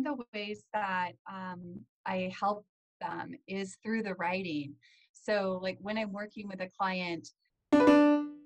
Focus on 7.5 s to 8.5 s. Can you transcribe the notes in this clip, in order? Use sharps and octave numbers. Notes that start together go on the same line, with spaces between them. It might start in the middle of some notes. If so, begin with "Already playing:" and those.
D4
B4
D4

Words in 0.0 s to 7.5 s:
the ways that um, I help them is through the writing. So, like when I'm working with a client,